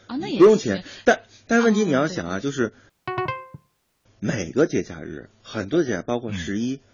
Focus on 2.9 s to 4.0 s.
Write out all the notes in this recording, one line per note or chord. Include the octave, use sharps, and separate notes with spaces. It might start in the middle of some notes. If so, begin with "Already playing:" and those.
F#4
F#4
C5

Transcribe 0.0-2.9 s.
啊，那也不用钱，但但是问题你要想啊，就是。